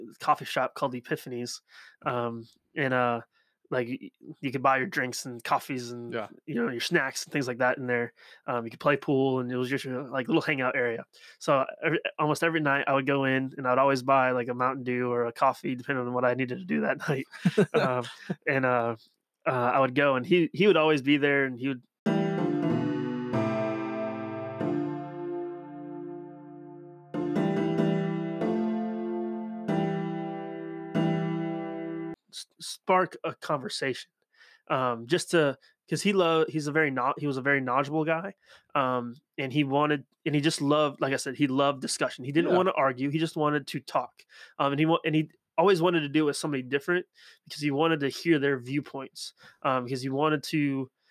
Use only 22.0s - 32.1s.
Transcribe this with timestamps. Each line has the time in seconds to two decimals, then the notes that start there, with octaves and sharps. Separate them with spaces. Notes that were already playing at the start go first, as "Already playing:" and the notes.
22.06 E3 G3
22.38 D3 F3
22.62 E3
22.70 B2 D3
23.33 A2 C3
24.60 D3 F3
27.14 D3 F3
27.35 E3 G3
27.56 E3 G3
27.78 E3 G3
28.41 F3 A3
29.68 E3 G3
30.95 E3 G3